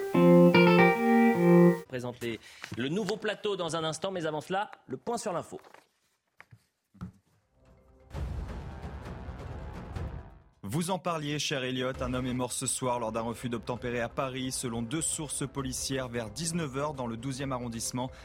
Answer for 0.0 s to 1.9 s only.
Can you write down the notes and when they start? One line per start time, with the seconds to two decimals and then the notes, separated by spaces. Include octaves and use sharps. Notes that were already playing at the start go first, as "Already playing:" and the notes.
Already playing: G4
0.14 F3 C4
0.54 F3 A#4
0.67 A4
0.79 G4 A#4
0.95 A#3
1.35 F3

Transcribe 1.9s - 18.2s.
présente le nouveau plateau dans un instant, mais avant cela, le point sur l'info. Vous en parliez, cher Elliot, un homme est mort ce soir lors d'un refus d'obtempérer à Paris. Selon deux sources policières, vers 19h dans le 12e arrondissement,